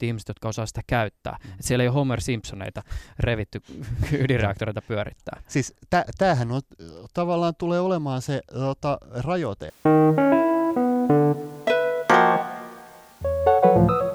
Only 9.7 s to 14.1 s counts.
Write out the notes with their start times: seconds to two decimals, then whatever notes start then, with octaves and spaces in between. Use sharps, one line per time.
9.85 D#3
10.18 C#4
10.32 E4
10.76 B3
11.10 D3
11.67 B4 E5
12.10 F3 A#3 F#4 C5 D#5 F#5 G5
13.21 E2 C#5
13.46 A4 C#5 F#5
13.63 F3 F#3 A4 B4 C#5 F#5
13.76 C#2 A2 E3 F3 A3
13.89 B4 D#6 E6
14.01 C#5